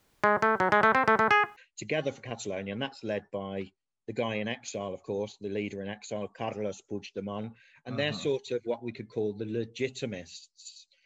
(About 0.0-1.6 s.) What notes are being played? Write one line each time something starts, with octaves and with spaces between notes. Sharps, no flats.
G#3
A3
F#3
G#3
A3
C4
A3
A3
G#4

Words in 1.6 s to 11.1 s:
Together for Catalonia, and that's led by the guy in exile, of course, the leader in exile, Carles Puigdemont, and uh-huh. they're sort of what we could call the legitimists.